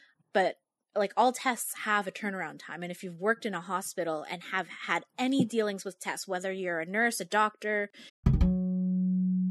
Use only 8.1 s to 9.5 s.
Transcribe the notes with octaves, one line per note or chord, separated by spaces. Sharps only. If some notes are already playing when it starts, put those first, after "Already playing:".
D3
D#3
F#3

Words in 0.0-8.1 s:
but like all tests have a turnaround time and if you've worked in a hospital and have had any dealings with tests whether you're a nurse a doctor